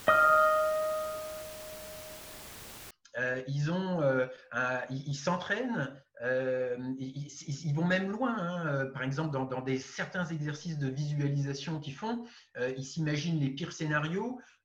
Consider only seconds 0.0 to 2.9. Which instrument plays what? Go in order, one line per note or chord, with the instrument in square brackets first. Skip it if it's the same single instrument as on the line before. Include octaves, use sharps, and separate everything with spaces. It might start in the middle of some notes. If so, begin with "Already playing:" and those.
[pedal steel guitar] D#5 D#6 F6